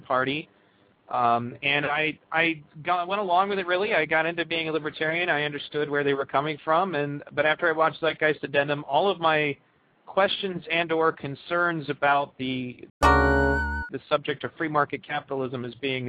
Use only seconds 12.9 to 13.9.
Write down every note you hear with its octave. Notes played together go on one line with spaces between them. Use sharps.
D2 C#3 D4 F#4 A#4 F#6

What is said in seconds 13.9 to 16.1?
the subject of free market capitalism as being